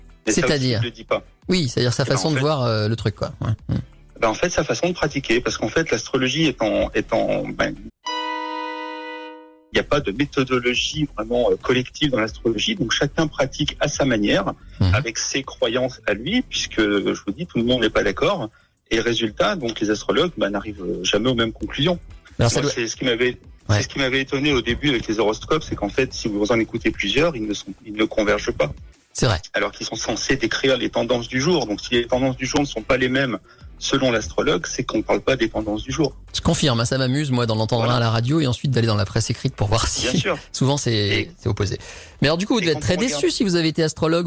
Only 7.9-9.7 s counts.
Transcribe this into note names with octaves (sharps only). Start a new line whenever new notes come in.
D#4 B4 B5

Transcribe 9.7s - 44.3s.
n'y a pas de méthodologie vraiment euh, collective dans l'astrologie, donc chacun pratique à sa manière, Mhm. avec ses croyances à lui, puisque je vous dis, tout le monde n'est pas d'accord. Et résultat, donc les astrologues ben, n'arrivent jamais aux mêmes conclusions. Doit... c'est ce qui m'avait, Ouais. c'est ce qui m'avait étonné au début avec les horoscopes, c'est qu'en fait, si vous en écoutez plusieurs, ils ne sont, ils ne convergent pas. c'est vrai. alors qu'ils sont censés décrire les tendances du jour. Donc si les tendances du jour ne sont pas les mêmes selon l'astrologue, c'est qu'on ne parle pas des tendances du jour. Je confirme, hein, ça m'amuse moi d'en entendre Voilà. un à la radio et ensuite d'aller dans la presse écrite pour voir si. Bien sûr. Souvent c'est opposé. Mais alors du coup vous devez être très déçu regarde- si vous avez été astrologue.